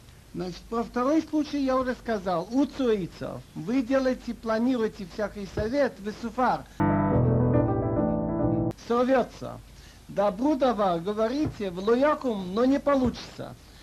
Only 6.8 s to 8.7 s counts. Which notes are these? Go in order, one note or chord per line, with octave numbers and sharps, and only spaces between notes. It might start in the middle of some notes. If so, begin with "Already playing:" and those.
Already playing: G1 G2 E3
E4
E1 E2 B2 B3
A3
B3
A1 A2 E3 D4
G4
E4
A1 A2 E3 D4
E4
B1 A2 E3 D4